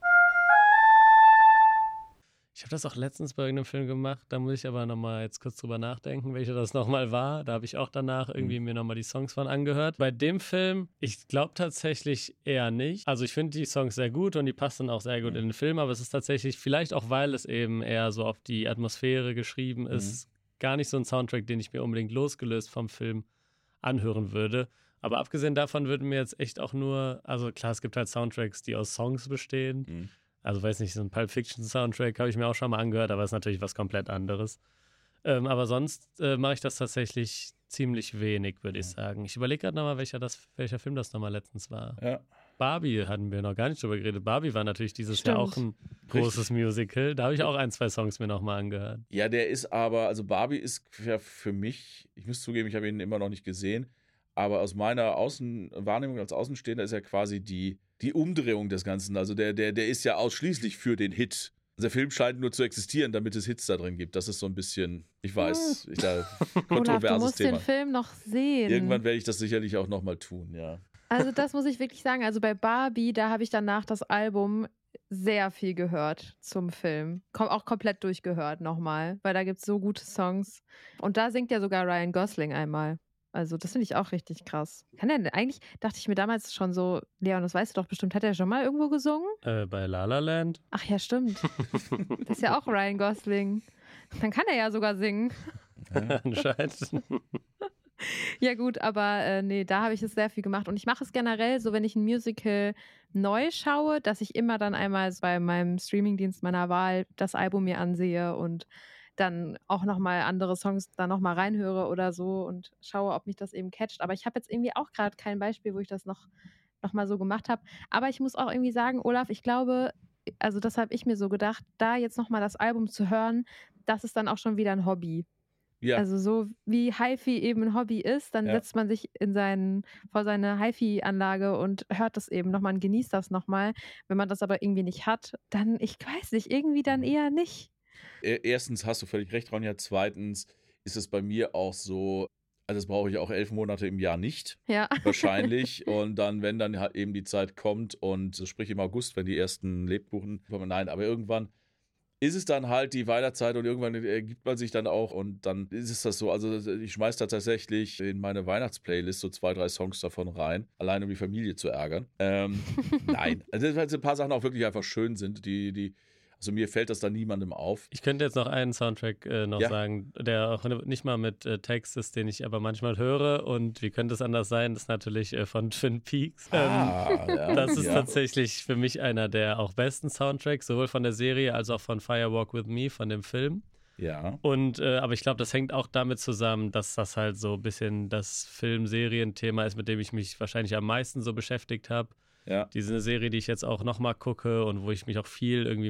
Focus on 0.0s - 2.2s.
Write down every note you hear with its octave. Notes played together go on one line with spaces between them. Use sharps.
F5
F5
G#5
A5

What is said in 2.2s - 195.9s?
Ich habe das auch letztens bei irgendeinem Film gemacht, da muss ich aber nochmal jetzt kurz drüber nachdenken, welcher das nochmal war. Da habe ich auch danach irgendwie mhm. mir nochmal die Songs von angehört. Bei dem Film, ich glaube tatsächlich eher nicht. Also ich finde die Songs sehr gut und die passen auch sehr gut mhm. in den Film, aber es ist tatsächlich, vielleicht auch weil es eben eher so auf die Atmosphäre geschrieben mhm. ist, mhm. gar nicht so ein Soundtrack, den ich mir unbedingt losgelöst vom Film anhören würde. Aber abgesehen davon würden mir jetzt echt auch nur, also klar, es gibt halt Soundtracks, die aus Songs bestehen. Also weiß nicht, so ein Pulp Fiction Soundtrack habe ich mir auch schon mal angehört, aber ist natürlich was komplett anderes. Ähm, aber sonst äh, mache ich das tatsächlich ziemlich wenig, würde ich sagen. Ich überlege gerade nochmal, welcher, welcher Film das nochmal letztens war. Ja. Barbie hatten wir noch gar nicht drüber geredet. Barbie war natürlich dieses Stimmt. Jahr auch ein großes Richtig. Musical. Da habe ich auch ein, zwei Songs mir nochmal angehört. Ja, der ist aber, also Barbie ist ja für mich, ich muss zugeben, ich habe ihn immer noch nicht gesehen, aber aus meiner Außenwahrnehmung als Außenstehender ist er quasi die die Umdrehung des Ganzen. Also der, der, der ist ja ausschließlich für den Hit Der Film scheint nur zu existieren, damit es Hits da drin gibt. Das ist so ein bisschen, ich weiß, ich da Olaf, du kontroverses musst Thema. den Film noch sehen. Irgendwann werde ich das sicherlich auch nochmal tun, ja. Also das muss ich wirklich sagen. Also bei Barbie, da habe ich danach das Album sehr viel gehört zum Film. Kom auch komplett durchgehört nochmal, weil da gibt es so gute Songs. Und da singt ja sogar Ryan Gosling einmal. Also das finde ich auch richtig krass. Kann er denn, eigentlich dachte ich mir damals schon so, Leon, das weißt du doch bestimmt, hat er schon mal irgendwo gesungen? Äh, bei La La Land. Ach ja, stimmt. das ist ja auch Ryan Gosling. Dann kann er ja sogar singen. Anscheinend. Ja gut, aber äh, nee, da habe ich es sehr viel gemacht. Und ich mache es generell so, wenn ich ein Musical neu schaue, dass ich immer dann einmal bei meinem Streamingdienst meiner Wahl das Album mir ansehe und dann auch nochmal andere Songs da nochmal reinhöre oder so und schaue, ob mich das eben catcht. Aber ich habe jetzt irgendwie auch gerade kein Beispiel, wo ich das noch, noch mal so gemacht habe. Aber ich muss auch irgendwie sagen, Olaf, ich glaube, also das habe ich mir so gedacht, da jetzt nochmal das Album zu hören, das ist dann auch schon wieder ein Hobby. Ja, Also so wie HiFi eben ein Hobby ist, dann Ja. setzt man sich in seinen, vor seine HiFi-Anlage und hört das eben nochmal und genießt das nochmal. Wenn man das aber irgendwie nicht hat, dann, ich weiß nicht, irgendwie dann eher nicht. E- erstens hast du völlig recht, Ronja. Zweitens ist es bei mir auch so, also das brauche ich auch elf Monate im Jahr nicht, Ja. wahrscheinlich. und dann, wenn dann halt eben die Zeit kommt und sprich im August, wenn die ersten Lebkuchen kommen, nein, aber irgendwann ist es dann halt die Weihnachtszeit und irgendwann ergibt man sich dann auch und dann ist es das so, also ich schmeiß da tatsächlich in meine Weihnachtsplaylist so zwei, drei Songs davon rein, allein um die Familie zu ärgern. Ähm, nein, also weil so ein paar Sachen auch wirklich einfach schön sind, die, die, also mir fällt das dann niemandem auf. Ich könnte jetzt noch einen Soundtrack äh, noch Ja. sagen, der auch nicht mal mit äh, Text ist, den ich aber manchmal höre. Und wie könnte es anders sein? Das ist natürlich äh, von Twin Peaks. Ähm, Ah, ja. das ist ja. tatsächlich für mich einer der auch besten Soundtracks, sowohl von der Serie als auch von Firewalk with Me, von dem Film. Ja. Und äh, aber ich glaube, das hängt auch damit zusammen, dass das halt so ein bisschen das Film-Serien-Thema ist, mit dem ich mich wahrscheinlich am meisten so beschäftigt habe. Ja. Diese Serie, die ich jetzt auch nochmal gucke und wo ich mich auch viel irgendwie